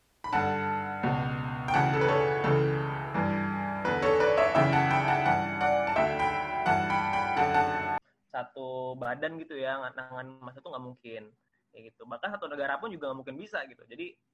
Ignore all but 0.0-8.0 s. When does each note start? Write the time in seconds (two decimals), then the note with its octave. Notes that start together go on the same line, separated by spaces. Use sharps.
0.24 B5
0.33 G2 D3 F#5 A5
1.03 C#2 B2
1.68 G5
1.74 D2 C#3 E3 F#5 A5
1.93 A4
2.01 B4
2.08 A4 C#5
2.44 C#2 C#3 E3 A4
3.14 G2 E3
3.84 E2 D3 B4
4.02 A4 C#5
4.20 B4 D5
4.37 C#5 E5
4.55 F#2 C#3 E3 E5 G5
4.73 F#5 A5
4.91 G5 B5
5.08 F#5 A5
5.26 G2 E3 F#5 A5
5.61 D5 F#5
5.87 A5
5.96 D2 D3 E5 G5
6.19 G5 B5
6.66 G2 E3 F#5 A5
6.90 G5 B5
7.13 G5 B5
7.36 F#2 D3 F#5 A5
7.54 F#5 A5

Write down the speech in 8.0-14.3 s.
satu badan gitu ya nangan masa itu nggak mungkin kayak gitu bahkan satu negara pun juga nggak mungkin bisa gitu jadi